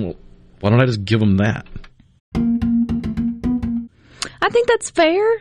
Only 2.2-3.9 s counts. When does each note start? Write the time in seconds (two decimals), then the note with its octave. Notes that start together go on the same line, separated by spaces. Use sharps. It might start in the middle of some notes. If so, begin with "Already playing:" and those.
2.35 A#3
2.61 A#3
2.89 A#3
3.03 A3
3.17 A#3
3.44 B3
3.62 A#3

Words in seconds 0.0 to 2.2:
well, why don't I just give them that?